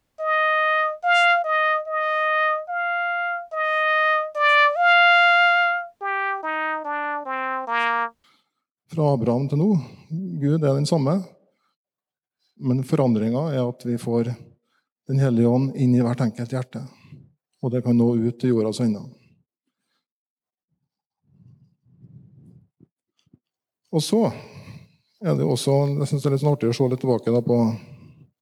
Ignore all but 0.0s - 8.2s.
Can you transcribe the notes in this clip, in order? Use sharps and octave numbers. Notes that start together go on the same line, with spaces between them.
D#5
F5
D#5
D#5
F5
D#5
D5
F5
G4
D#4
D4
C4
A#3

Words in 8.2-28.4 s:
Fra Abraham til nå. Gud er den samme. Men forandringa er at vi får Den hellige ånd inn i hvert enkelt hjerte. Og det kan nå ut til jordas ender. Og så er det også Jeg synes det er litt artig å se litt tilbake på